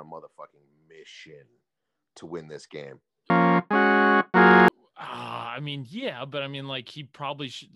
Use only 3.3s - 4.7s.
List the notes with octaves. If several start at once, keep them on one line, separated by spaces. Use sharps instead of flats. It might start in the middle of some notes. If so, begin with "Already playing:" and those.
Already playing: F3 A#3 C#4
G#3 C#4 F#4
F#3 A#3 F4 G#4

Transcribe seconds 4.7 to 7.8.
Ah, I mean, yeah, but I mean, like he probably should.